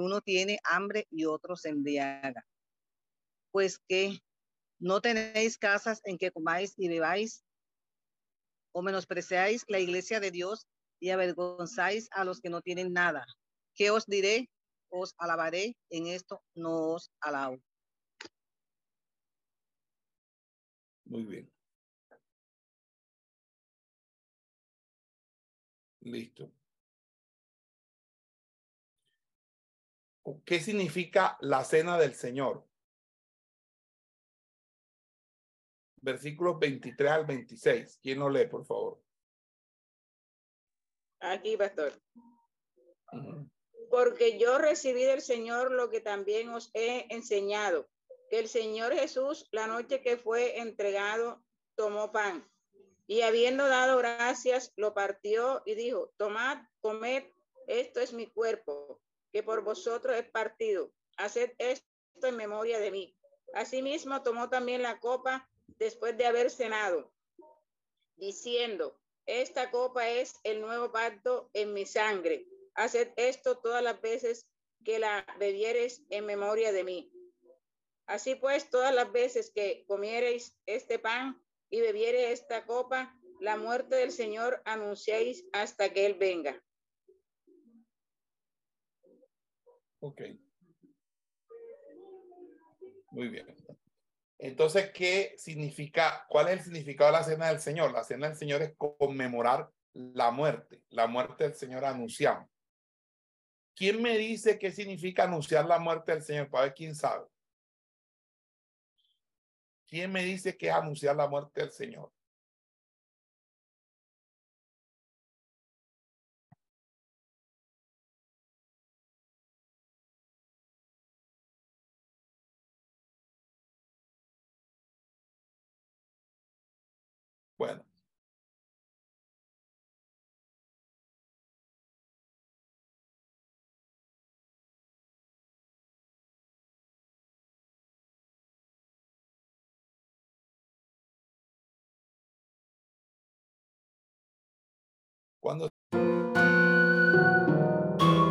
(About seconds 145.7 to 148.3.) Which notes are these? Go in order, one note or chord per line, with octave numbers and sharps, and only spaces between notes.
F3 A#3 F4 B4
F3 B3 F5 C#6 F#6
D#1 F#4
D#3 G3 D#4
E2 B4 C5 C#6